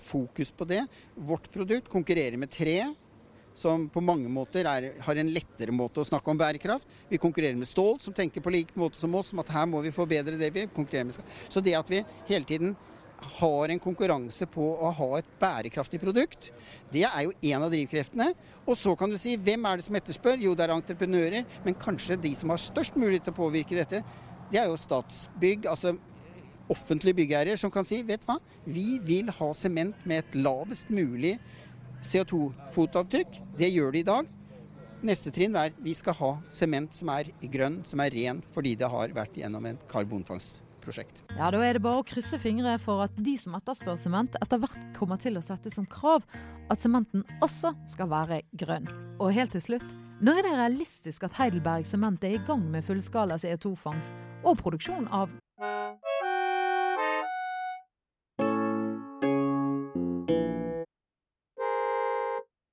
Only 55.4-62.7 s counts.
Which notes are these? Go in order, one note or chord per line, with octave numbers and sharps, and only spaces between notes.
G#3 F#5
C#5 E5
F#4 G5
D#4 A4 C5
F#5
A2 C#4 A4
C#3 G#4 C#5
F2
A#1 E3
G#4 A#4 C5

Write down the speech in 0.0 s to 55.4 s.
et fokus på det. Vårt produkt konkurrerer med tre, som på mange måter er, har en lettere måte å snakke om bærekraft. Vi konkurrerer med stål, som tenker på lik måte som oss, om at her må vi forbedre det vi konkurrerer med. Så det at vi hele tiden har en konkurranse på å ha et bærekraftig produkt, det er jo en av drivkreftene. Og så kan du si hvem er det som etterspør? Jo, det er entreprenører. Men kanskje de som har størst mulighet til å påvirke dette, det er jo Statsbygg, altså offentlige byggeiere, som kan si vet hva, vi vil ha sement med et lavest mulig CO2-fotavtrykk. Det gjør de i dag. Neste trinn er vi skal ha sement som er grønn, som er ren, fordi det har vært gjennom en karbonfangstprosjekt. Ja, Da er det bare å krysse fingre for at de som etterspør sement, etter hvert kommer til å sette som krav at sementen også skal være grønn. Og helt til slutt, når er det realistisk at Heidelberg Sement er i gang med fullskala CO2-fangst og produksjon av